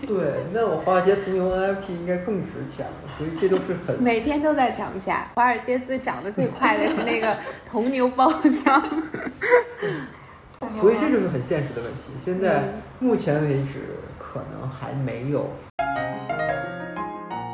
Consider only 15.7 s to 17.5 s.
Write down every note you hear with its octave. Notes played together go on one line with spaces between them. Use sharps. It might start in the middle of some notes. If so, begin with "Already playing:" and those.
C#3 F5 G#5
C3 D#5 F#5
G#3
D#3 F5
D#5
C3 C#5 F5
F3
D#4
G#3 G#5 C6
F3
A#2 F#5 A#5